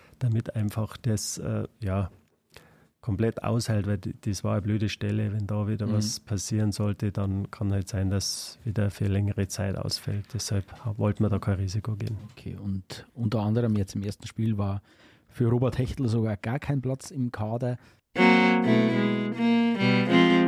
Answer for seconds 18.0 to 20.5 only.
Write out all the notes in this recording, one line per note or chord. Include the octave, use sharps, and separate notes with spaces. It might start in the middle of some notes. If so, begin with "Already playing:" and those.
F#3 A#3 C4
B2 A3 E4
G#3
A#3
B2 G3
F3 G#3 C4